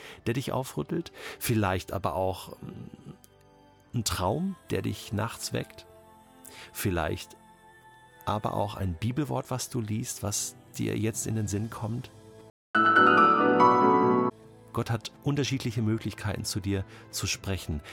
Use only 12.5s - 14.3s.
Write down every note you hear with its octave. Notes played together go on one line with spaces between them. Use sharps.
A2 E6 F#6
E6 F#6
F#3 B3 D4 E6 F#6
D#6 F6
A2 D6 E6
F#3 B3 D4
B2 B5 C#6
F#3 A3 C#4
B2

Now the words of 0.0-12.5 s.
der dich aufrüttelt. Vielleicht aber auch mm, ein Traum, der dich nachts weckt. Vielleicht aber auch ein Bibelwort, was du liest, was dir jetzt in den Sinn kommt.